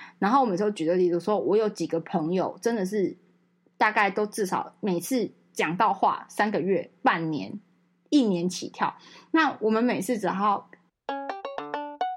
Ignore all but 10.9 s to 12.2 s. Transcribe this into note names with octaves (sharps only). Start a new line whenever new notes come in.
C#4
G4
C#5
D3
D4
F#5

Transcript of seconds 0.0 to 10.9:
然后我们就举个例子说，我有几个朋友真的是大概都至少每次讲到话三个月、半年、一年起跳。那我们每次只要